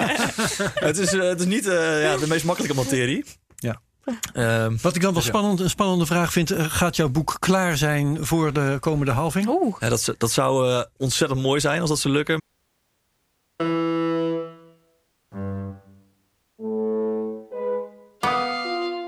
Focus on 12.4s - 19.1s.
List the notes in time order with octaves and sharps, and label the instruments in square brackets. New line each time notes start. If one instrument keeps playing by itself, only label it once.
[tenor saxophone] E3
[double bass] G2
[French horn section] A2 A3
G#3 B4
[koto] B3 [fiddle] F5 [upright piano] D6 D#6
[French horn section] F4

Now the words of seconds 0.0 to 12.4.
het, is, uh, het is niet uh, ja, de meest makkelijke materie. Ja. Um, Wat ik dan wel dus spannend, een spannende vraag vind: gaat jouw boek klaar zijn voor de komende halving? Oeh. Ja, dat, dat zou ontzettend mooi zijn als dat zou lukken.